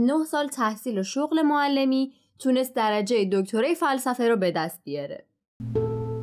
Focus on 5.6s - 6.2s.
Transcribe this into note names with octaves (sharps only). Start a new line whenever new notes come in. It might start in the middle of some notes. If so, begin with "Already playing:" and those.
Already playing: A#2 A3 C4
A4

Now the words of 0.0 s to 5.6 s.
9 سال تحصیل و شغل معلمی تونست درجه دکترای فلسفه رو به دست بیاره.